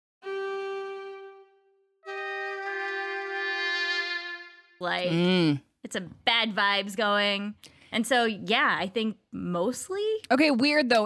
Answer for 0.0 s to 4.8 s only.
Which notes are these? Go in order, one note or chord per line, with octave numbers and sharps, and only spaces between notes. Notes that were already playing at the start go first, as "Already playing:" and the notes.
G4
G4 D#5
F4
F4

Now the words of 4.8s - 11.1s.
Like Mm. It's a bad vibes going. And so yeah, I think mostly Okay, weird though.